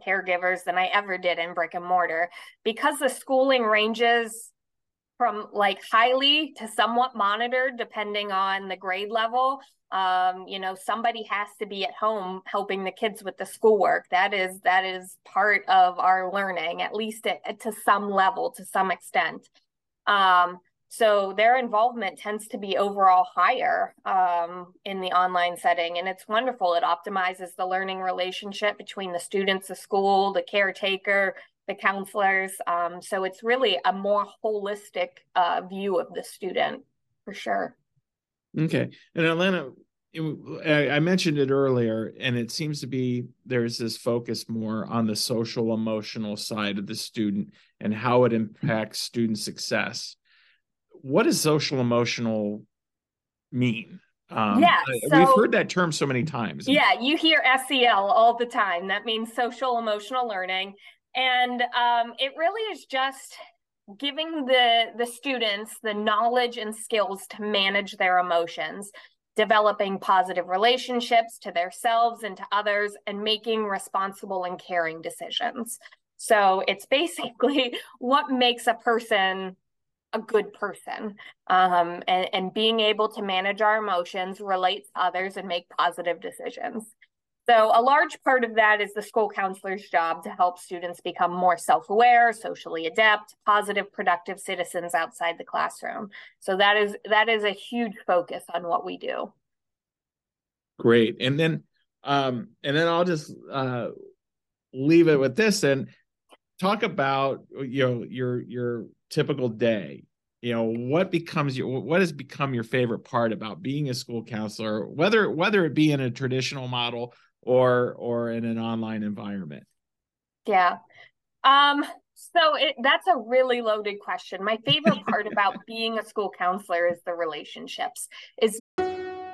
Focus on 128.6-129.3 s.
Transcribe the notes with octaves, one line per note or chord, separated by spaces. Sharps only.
F#4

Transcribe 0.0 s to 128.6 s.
caregivers than I ever did in brick and mortar because the schooling ranges from like highly to somewhat monitored depending on the grade level. Um, you know, somebody has to be at home helping the kids with the schoolwork. That is that is part of our learning, at least at, to some level, to some extent. Um, so their involvement tends to be overall higher um, in the online setting. And it's wonderful. It optimizes the learning relationship between the students, the school, the caretaker, the counselors. Um, so it's really a more holistic uh, view of the student for sure. Okay. And Alana, I mentioned it earlier, and it seems to be there's this focus more on the social emotional side of the student and how it impacts student success what does social emotional mean? Um, yeah, so, we've heard that term so many times. Yeah, you hear SEL all the time. That means social emotional learning, and um, it really is just giving the the students the knowledge and skills to manage their emotions. developing positive relationships to themselves and to others, and making responsible and caring decisions. So it's basically what makes a person a good person um, and, and being able to manage our emotions, relate to others, and make positive decisions. So, a large part of that is the school counselor's job to help students become more self aware, socially adept, positive, productive citizens outside the classroom. So, that is that is a huge focus on what we do. Great. And then, um, and then I'll just uh, leave it with this and talk about you know your your typical day. You know what becomes your what has become your favorite part about being a school counselor whether whether it be in a traditional model or or in an online environment? Yeah. Um so it, that's a really loaded question. My favorite part about being a school counselor is the relationships is